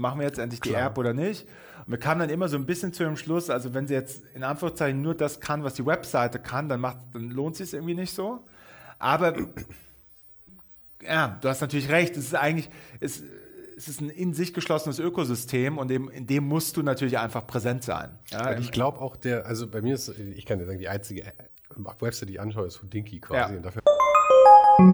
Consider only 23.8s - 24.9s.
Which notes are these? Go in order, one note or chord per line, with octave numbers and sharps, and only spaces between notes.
D5
C6
D#6
C5
G#5
G#5
F#3